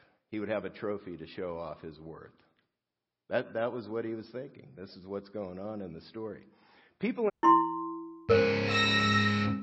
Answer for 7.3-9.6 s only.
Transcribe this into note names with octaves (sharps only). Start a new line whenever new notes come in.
E4 C6
G#2 C#4 A#4 C5
E6 A#6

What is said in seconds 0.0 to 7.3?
he would have a trophy to show off his worth. That, that was what he was thinking. This is what's going on in the story. People